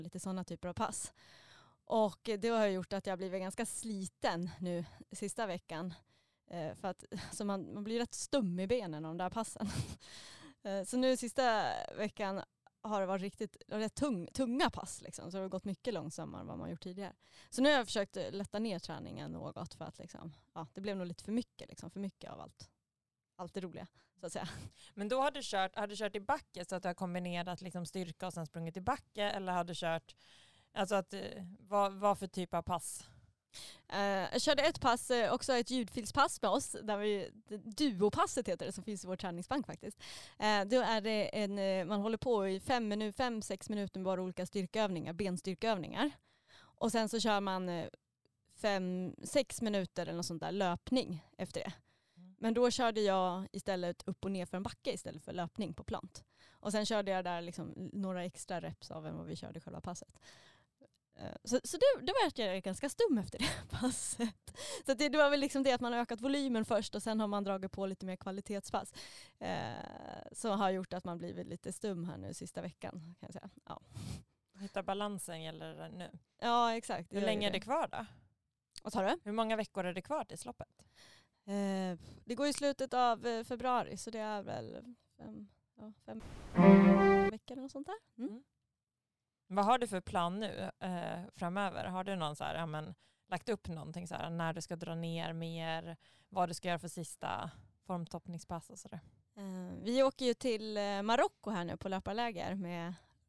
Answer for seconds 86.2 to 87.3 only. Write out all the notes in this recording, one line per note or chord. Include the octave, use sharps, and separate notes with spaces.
F3 G3
G4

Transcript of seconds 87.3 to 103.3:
veckor eller något sånt där. Mm. Mm. Vad har du för plan nu eh, framöver? Har du någon så här, ja, men, lagt upp någonting så här, när du ska dra ner mer, vad du ska göra för sista formtoppningspass och sådär? Eh, vi åker ju till eh, Marocko här nu på löparläger med